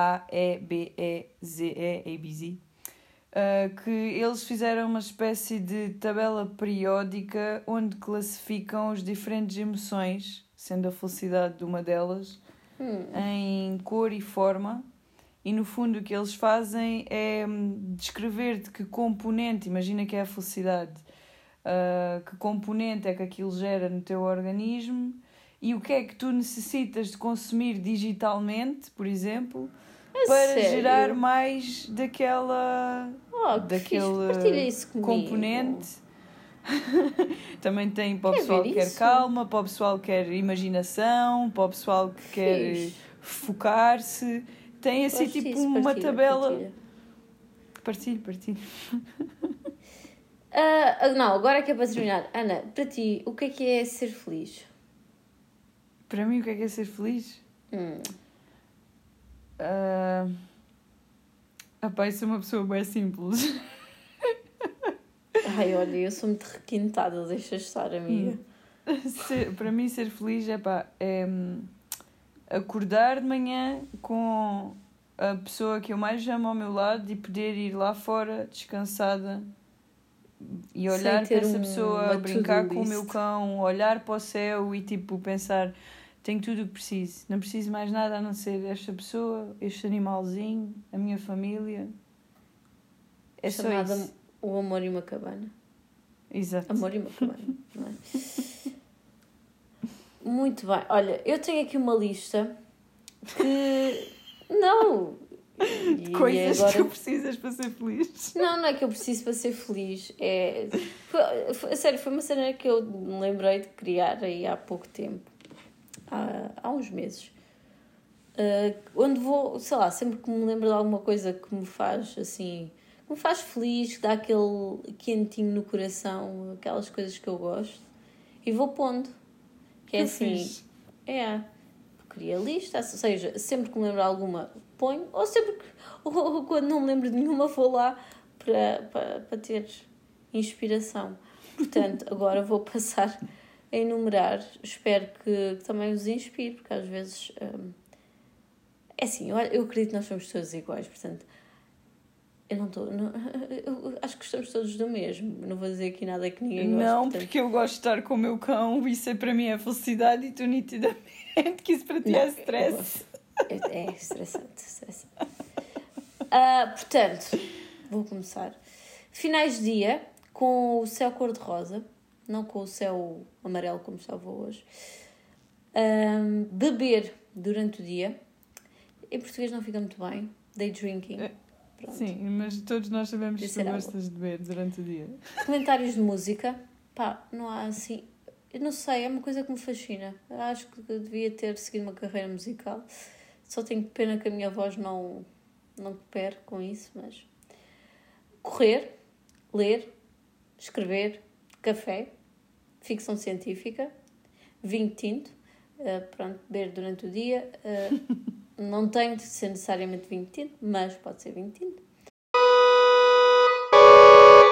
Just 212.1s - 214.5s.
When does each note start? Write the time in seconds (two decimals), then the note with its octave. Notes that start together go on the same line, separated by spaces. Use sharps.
212.34 B4 D#6
213.73 G#4 B4 C#5 D5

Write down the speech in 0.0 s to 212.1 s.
A-E-B-E-Z-E, ABZ, uh, que eles fizeram uma espécie de tabela periódica onde classificam as diferentes emoções, sendo a felicidade de uma delas, Hum. em cor e forma. E no fundo o que eles fazem é hum, descrever de que componente, imagina que é a felicidade, ah, que componente é que aquilo gera no teu organismo e o que é que tu necessitas de consumir digitalmente, por exemplo, A para sério? gerar mais daquela Oh, daquele componente. Também tem para o pessoal que quer calma, para o pessoal que quer imaginação, para o pessoal que quer focar-se. Tem assim tipo uma partilha, tabela. partilha. Partilho, partilho. Ah, ah, não, agora que é para terminar. Ana, para ti, o que é que é ser feliz? Para mim, o que é que é ser feliz? Hum. Ah, Epá, eu sou uma pessoa bem simples. Ai, olha, eu sou muito requintada, deixa estar, amiga. Ser- para mim, ser feliz é pá, é hum, acordar de manhã com a pessoa que eu mais amo ao meu lado e poder ir lá fora descansada e olhar para essa um- pessoa, brincar com o meu cão, olhar para o céu e tipo pensar: tenho tudo o que preciso, não preciso mais nada a não ser esta pessoa, este animalzinho, a minha família. É só Chamada isso. O Amor e uma Cabana. Exato. Amor e uma cabana, é? Muito bem. Olha, eu tenho aqui uma lista que. Não! E Coisas agora- que tu precisas para ser feliz. Não, não é que eu preciso para ser feliz. É... Foi, foi- sério, foi uma cena que eu me lembrei de criar aí há pouco tempo. Há, há uns meses. Ah, onde vou, sei lá, sempre que me lembro de alguma coisa que me faz assim, que me faz feliz, que dá aquele quentinho no coração, aquelas coisas que eu gosto, e vou pondo. Que é Que assim, fixe. é, cria lista, ou seja, sempre que me lembro de alguma, ponho, ou sempre que, ou quando não me lembro de nenhuma, vou lá para, para, para ter inspiração. Portanto, agora vou passar a enumerar, espero que, que também os inspire, porque às vezes. hum, é assim, eu, eu acredito que nós somos todos iguais, portanto. Eu não estou. Eu acho que gostamos todos do mesmo. Não vou dizer aqui nada que ninguém goste. Não, portanto- porque eu gosto de estar com o meu cão, isso é para mim é felicidade e tu nitidamente que isso para ti Não, é stress. É, é estressante, estressante. Ah, portanto, vou começar. Finais de dia com o céu cor-de-rosa, não com o céu amarelo como estava hoje. Ahm, beber durante o dia. Em português não fica muito bem. Day drinking. É, Pronto. Sim, mas todos nós sabemos que tu gostas de beber durante o dia. Comentários de música. Pá, não há assim. Eu não sei, é uma coisa que me fascina. Eu Acho que devia ter seguido uma carreira musical. Só tenho pena que a minha voz não, não coopere com isso, mas. Correr, ler, escrever, café, ficção científica, vinho tinto, eh, pronto, beber durante o dia. eh, não tem de ser necessariamente vinho tinto, mas pode ser vinho tinto.